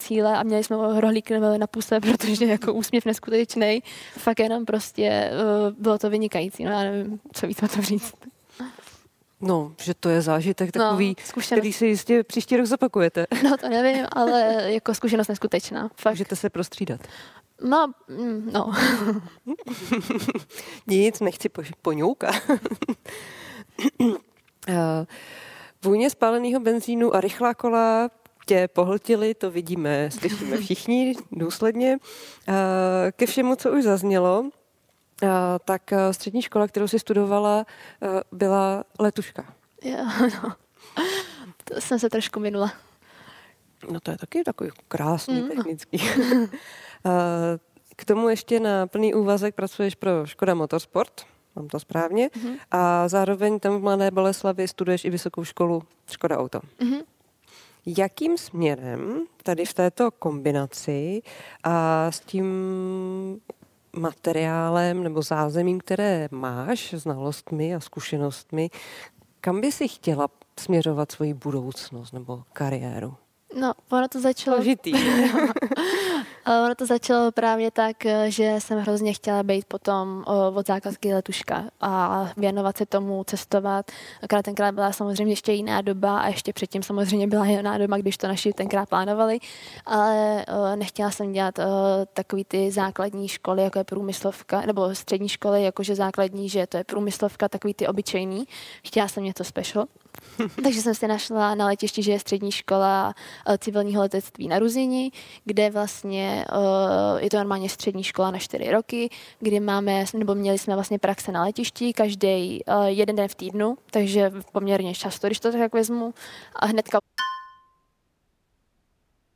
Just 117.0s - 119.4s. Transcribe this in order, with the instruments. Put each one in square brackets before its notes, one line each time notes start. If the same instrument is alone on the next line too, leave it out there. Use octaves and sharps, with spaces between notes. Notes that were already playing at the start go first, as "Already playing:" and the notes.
[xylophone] C6 F#6 A6